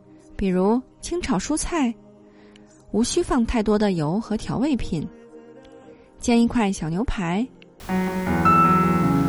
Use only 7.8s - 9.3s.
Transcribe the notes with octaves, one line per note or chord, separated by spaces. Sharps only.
F#3
F#3
E2
E2 E6
F#3
E2
C#3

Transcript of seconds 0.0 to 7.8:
比如清炒蔬菜。无需放太多的油和调味品，煎一块小牛排，